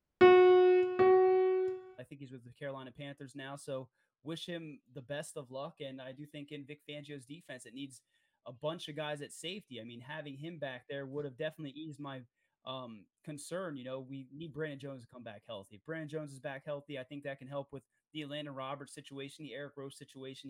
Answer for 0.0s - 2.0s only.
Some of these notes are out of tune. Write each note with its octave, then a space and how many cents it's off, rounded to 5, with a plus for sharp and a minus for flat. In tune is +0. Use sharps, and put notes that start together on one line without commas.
F#4 -25
F#4 +15